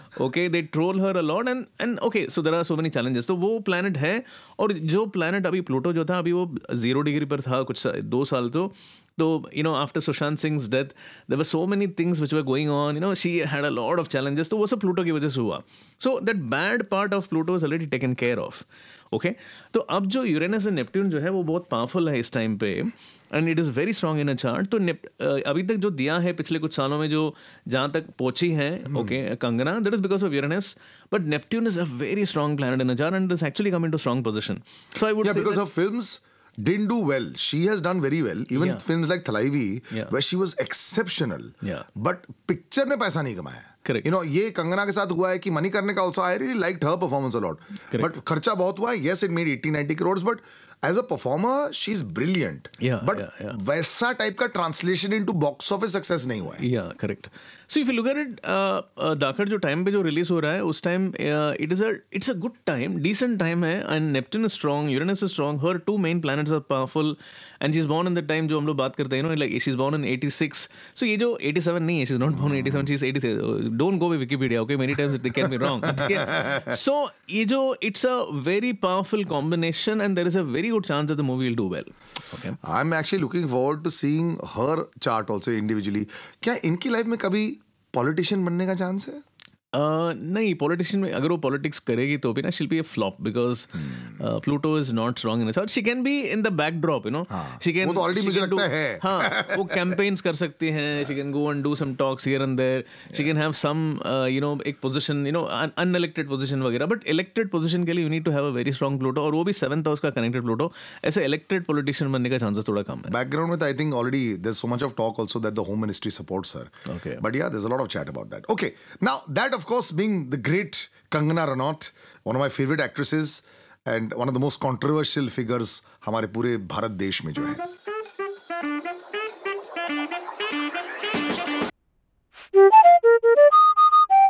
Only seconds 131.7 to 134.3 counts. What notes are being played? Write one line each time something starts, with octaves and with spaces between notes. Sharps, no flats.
G4
A5
F5
A#4
A#4
D5
D#6
D#6
D#6
G5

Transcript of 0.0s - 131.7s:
okay they troll her a lot and and okay so there are so many challenges तो वो प्लानट है और जो प्लानट अभी Pluto जो था अभी वो ज़ीरो डिग्री पर था कुछ दो साल तो। तो you know after Sushant Singh's death there were so many things which were going on. You know she had a lot of challenges. तो वो सब प्लूटो की वजह से हुआ so that bad part of Pluto is already taken care of. Okay तो अब जो यूरेनस एंड नेपट्ट्यून जो है वो बहुत पावरफुल है इस टाइम पे and it is very strong in a chart तो अभी तक जो दिया है पिछले कुछ सालों में जो जहाँ तक पहुँची है okay Kangana that is because of Uranus but Neptune is a very strong planet in a chart and is actually come in too strong position so I would because her films didn't do well. She has done very well. Even Yeah. films like Thalaivi, Yeah. where she was exceptional. Yeah. But picture ने पैसा नहीं कमाया. Correct. You know, ये कंगना के साथ हुआ है कि मनी करने का really liked her performance a lot. Correct. But खर्चा बहुत हुआ है. Yes, it made 80 90 crores, but as a performer, she's brilliant. Yeah, But yeah, yeah. वैसा टाइप का translation into box office success नहीं हुआ है. Yeah correct so if you look at it Dakhad जो टाइम पे जो रिलीज़ हो रहा है उस time it is a it's a good time decent time है and Neptune is strong Uranus is strong her two main planets are powerful and she is born in the time जो हम लोग बात करते हैं no like she is born in 86 so ये जो 87 नहीं है she is not born 87 she is 86 don't go Wikipedia okay many times they can be wrong so ये जो it's a very powerful combination and there is a very good chance that the movie will do well okay am actually looking forward to seeing her chart also individually क्या इनकी life में कभी politician बनने का chance है? Uh, नहीं politician में अगर वो पॉलिटिक्स करेगी तो भी ना she'll be a flop because Pluto is not strong in chart she can be in the backdrop you know she can तो मुझे लगता है। हाँ वो कैंपेन्स कर सकती हैं she can go and do some talks here and there she can have some you know एक position you know unelected position वगैरह बट इलेक्टेड पोजीशन के लिए you need to have a very strong Pluto और वो भी seventh house का connected Pluto ऐसे elected politician बनने का चांसेस थोड़ा कम है background with I think already there's so much of talk also that the home ministry supports her. Okay. But yeah, there's a lot of chat about that. Okay. Now that of course being the great Kangana Ranaut, one of my favorite actresses and one of the most controversial figures हमारे पूरे भारत देश में जो है.